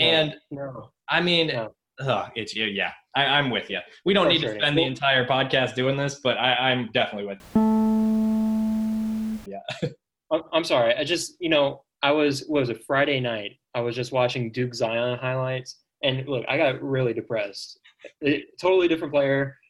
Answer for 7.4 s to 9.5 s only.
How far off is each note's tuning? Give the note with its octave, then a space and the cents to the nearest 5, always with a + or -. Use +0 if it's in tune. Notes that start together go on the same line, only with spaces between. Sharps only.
A3 -10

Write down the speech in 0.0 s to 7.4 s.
And no. I mean, no. ugh, it's yeah. I, am with you. We don't need to spend the entire podcast doing this, but I, I'm definitely with